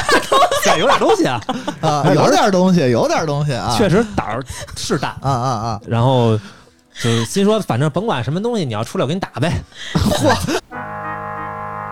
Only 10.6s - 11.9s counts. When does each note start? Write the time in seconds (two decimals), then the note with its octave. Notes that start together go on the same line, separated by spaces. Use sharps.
10.71 G#2 D#3 G#3 B3 B4
11.04 D#4 D#5
11.36 D#4 D#5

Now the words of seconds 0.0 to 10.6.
东西啊，啊， 有点东西，有点东西啊，确实胆儿是大，啊啊啊！然后就是心说，反正甭管什么东西，你要出来我给你打呗，嚯，